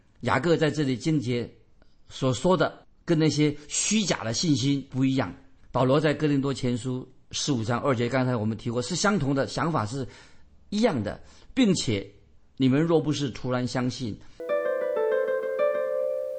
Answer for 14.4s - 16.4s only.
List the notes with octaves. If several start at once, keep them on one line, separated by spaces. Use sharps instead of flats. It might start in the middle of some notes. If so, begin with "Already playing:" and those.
Already playing: E4 B4
D5
C5
B4
A4
C5
C5
C5
D5
C5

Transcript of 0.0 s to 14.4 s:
雅各在这里间接所说的，跟那些虚假的信心不一样。保罗在哥林多前书。十五章二节，刚才我们提过，是相同的想法是一样的，并且你们若不是突然相信，